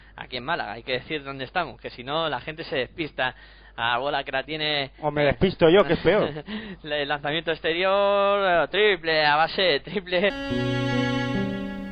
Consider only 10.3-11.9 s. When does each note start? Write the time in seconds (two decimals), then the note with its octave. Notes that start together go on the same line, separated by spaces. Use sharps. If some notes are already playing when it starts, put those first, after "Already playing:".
Already playing: C#4
10.50 B2
10.92 B3
11.35 G3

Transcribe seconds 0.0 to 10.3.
Aquí en Málaga. Hay que decir dónde estamos, que si no la gente se despista. A la bola que la tiene. o me despisto yo que es peor el lanzamiento exterior, eh, triple, a base de triple.